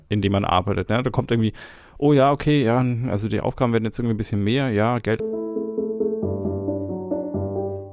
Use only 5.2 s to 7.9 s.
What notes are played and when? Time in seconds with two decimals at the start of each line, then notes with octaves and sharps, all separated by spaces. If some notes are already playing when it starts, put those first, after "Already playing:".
Already playing: A3
5.33 E4
5.56 A3
5.77 A3
6.00 A3
6.22 G2
6.45 G2
6.68 D4
6.89 F#3
7.11 D4
7.34 G2
7.56 G4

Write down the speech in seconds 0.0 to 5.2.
in dem man arbeitet. Ne? Da kommt irgendwie, oh ja, okay, ja, also die Aufgaben werden jetzt irgendwie ein bisschen mehr, ja, Geld